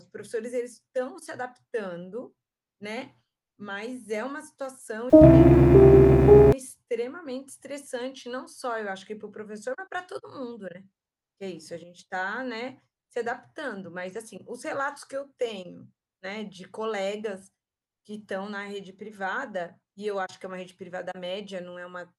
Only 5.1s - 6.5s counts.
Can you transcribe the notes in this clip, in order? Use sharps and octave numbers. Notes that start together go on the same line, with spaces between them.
D#4
C#2 C3 D#3 E4
F4
G4
G4
G#4